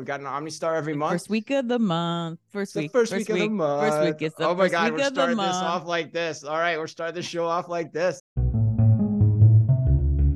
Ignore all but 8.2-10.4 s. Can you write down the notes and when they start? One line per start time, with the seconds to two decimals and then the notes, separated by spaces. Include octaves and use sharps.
8.37 B1
8.54 A2
8.78 A2
8.99 G#3
9.20 G#2
9.41 A2
9.69 C3
9.86 C#2
9.99 C#2
10.19 C#2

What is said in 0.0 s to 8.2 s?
We got an OmniStar every month. First week of the month. First week. first, week, of the month. First week. It's the oh my first god, we're starting this off like this. All right, we're starting the show off like this.